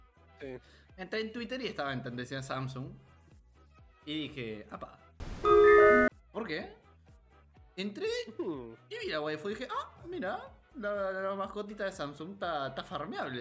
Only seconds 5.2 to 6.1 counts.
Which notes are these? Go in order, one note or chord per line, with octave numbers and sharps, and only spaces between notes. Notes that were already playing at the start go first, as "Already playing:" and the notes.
F4 G#4 D6 D#6
A6 A#6 C7
D#5 F#6
B3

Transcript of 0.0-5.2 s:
sí. Entré en Twitter y estaba en tendencia Samsung. Y dije, apa,